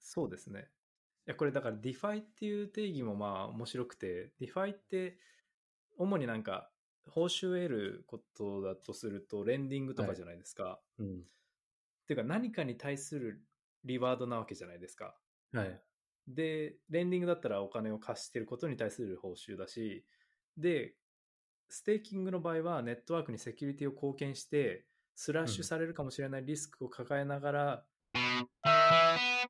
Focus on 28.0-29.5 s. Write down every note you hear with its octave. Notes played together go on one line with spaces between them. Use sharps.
B2
D#3 E5
E3
B3